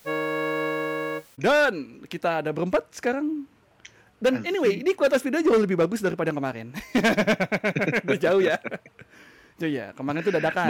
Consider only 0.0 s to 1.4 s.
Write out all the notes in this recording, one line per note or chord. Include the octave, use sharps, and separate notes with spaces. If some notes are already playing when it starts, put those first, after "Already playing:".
D#3 C#5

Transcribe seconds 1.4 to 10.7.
dan kita ada berempat sekarang dan anyway, ini kualitas video jauh lebih bagus daripada yang kemarin. Udah jauh ya. Jauh ya. Kemarin itu dadakan.